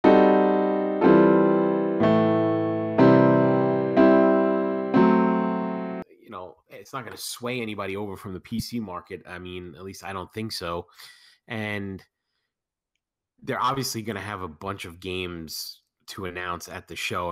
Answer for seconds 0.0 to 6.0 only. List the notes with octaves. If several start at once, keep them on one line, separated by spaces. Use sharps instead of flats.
G3 C4 D#4 F#4 A4
E3 G3 C4 F4 A4
A2 E3 A3
C3 E3 G3 C4
G3 C4 E4
F#3 A3 C4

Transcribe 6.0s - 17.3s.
you know, it's not going to sway anybody over from the PC market. I mean, at least I don't think so. And they're obviously going to have a bunch of games to announce at the show.